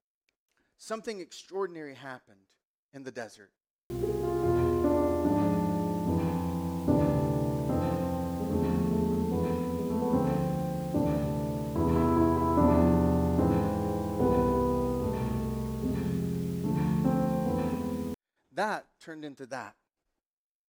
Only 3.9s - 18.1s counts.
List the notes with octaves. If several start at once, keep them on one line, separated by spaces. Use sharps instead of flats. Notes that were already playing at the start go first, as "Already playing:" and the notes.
Already playing: C2 B2 F4
G#4
F4
E2 B2 F4
D4
G#2 F3 D4
F2 E3
D2 C3 E3 D4
F2 E3 C4
G#3
E2 D3 F3 A3
A3
G#3
A3
F2 E3 B3
G#3
A3
B3
D2 D3 F3 C4
D2 C3 E3 D4
E2 C3 E3 E4
E4
E4
E4
E2 C3 F3 D4
G#2 E3 C4
C2 C3 E3 B3
C2 B2 A3
F2 C3 F3 G#3
D2 D3 F3 A3
C4
F2 E3 B3
G#3